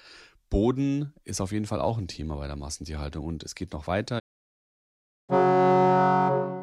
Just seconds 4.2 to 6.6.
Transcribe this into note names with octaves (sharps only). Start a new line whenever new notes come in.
C#3 F#3